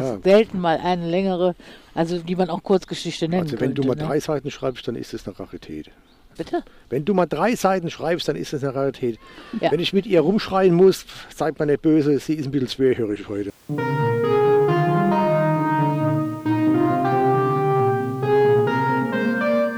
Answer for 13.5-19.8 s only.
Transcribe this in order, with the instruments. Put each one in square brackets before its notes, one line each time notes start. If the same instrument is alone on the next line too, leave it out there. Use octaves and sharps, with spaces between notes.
[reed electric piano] D3
[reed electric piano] C3 [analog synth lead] A#4
[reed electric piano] A#2
[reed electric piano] C3 [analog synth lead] G#4
[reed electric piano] D3
[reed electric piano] D#3 [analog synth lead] F4
[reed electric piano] F3
G3
[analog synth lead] D#4
[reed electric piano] D#3
D3
D3
A#2
[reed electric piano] A#2 [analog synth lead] D#4
[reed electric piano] C3
[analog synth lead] F4
[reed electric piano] C3
[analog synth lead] G4
[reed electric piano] C3
D3
C3
A#2
C3
[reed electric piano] C3 [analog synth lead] G#4
[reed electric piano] A#2
A#2
[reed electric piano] C3 [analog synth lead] A#4
[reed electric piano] C4
A#3
[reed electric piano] G#3 [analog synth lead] C5
[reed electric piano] A#3
[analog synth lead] D5